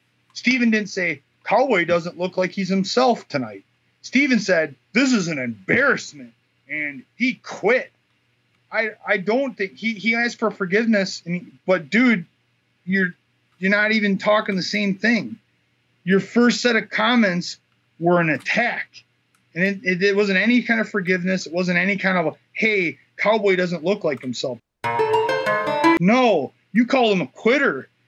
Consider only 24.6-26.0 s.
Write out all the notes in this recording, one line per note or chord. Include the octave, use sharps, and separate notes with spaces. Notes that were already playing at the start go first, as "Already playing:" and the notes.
A#2
A4
A#5
C5
G#3
D4
E4